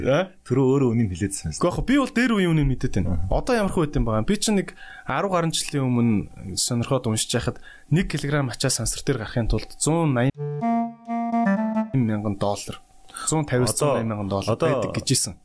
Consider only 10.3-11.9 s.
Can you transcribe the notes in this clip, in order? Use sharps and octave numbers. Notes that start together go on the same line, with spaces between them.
D3
A#3
A#3
A#3
G3
A3
A3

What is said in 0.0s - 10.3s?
Аа? Тэр өөрөө үнийг хэлээдсэн мэт. Гэхдээ би бол дээр үеийн үнэ мэдээд байна. Одоо ямар хөө юм байгаа. Би чинь нэг 10 гаруй жилийн өмнө сонирхоод уншиж байхад 1 кг ачаа сансар дээр гарахын тулд 180